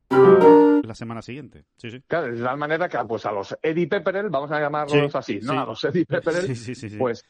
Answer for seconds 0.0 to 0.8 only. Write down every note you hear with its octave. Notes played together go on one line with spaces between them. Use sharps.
C3 G4 B5 F6
F3 F#3 G#3
D4 A#4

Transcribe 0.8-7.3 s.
es la semana siguiente. Sí, sí. Claro, de tal manera que pues a los Eddie Pepperell, vamos a llamarlos así, ¿no? A los Eddie Pepperell, pues,